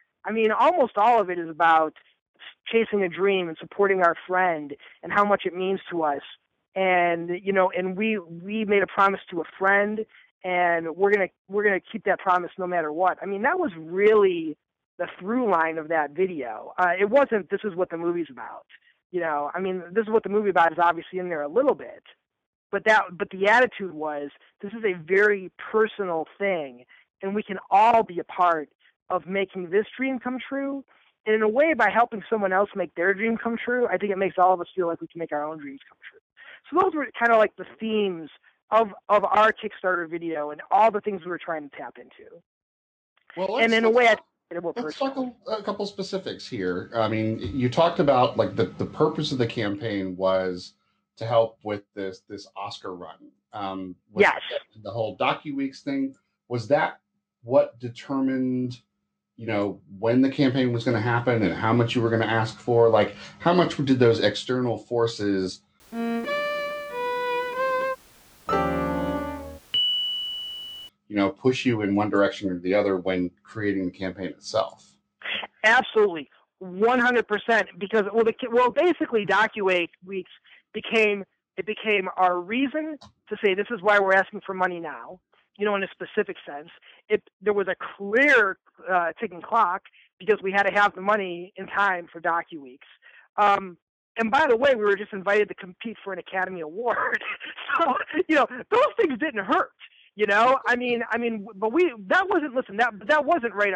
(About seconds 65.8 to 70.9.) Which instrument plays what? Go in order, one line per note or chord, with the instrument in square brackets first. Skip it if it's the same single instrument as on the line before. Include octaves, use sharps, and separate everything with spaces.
[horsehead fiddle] A#3
D5
B4
C5
[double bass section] D#2 C#4 [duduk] F3 [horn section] D4 [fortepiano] G4 E6
[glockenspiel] F#7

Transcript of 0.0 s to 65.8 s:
I mean, almost all of it is about chasing a dream and supporting our friend and how much it means to us. And you know, and we we made a promise to a friend and we're gonna we're gonna keep that promise no matter what. I mean, that was really the through line of that video. Uh, it wasn't this is what the movie's about. You know, I mean, this is what the movie about is obviously in there a little bit, but that but the attitude was this is a very personal thing, and we can all be a part of making this dream come true. And in a way, by helping someone else make their dream come true, I think it makes all of us feel like we can make our own dreams come true. So those were kind of like the themes of of our Kickstarter video and all the things we were trying to tap into. Well, and in a way, I let's talk a, a, couple specifics here. I mean, you talked about like the the purpose of the campaign was to help with this this Oscar run. Um, yes. The whole DocuWeeks thing was that what determined you know when the campaign was going to happen and how much you were going to ask for like how much did those external forces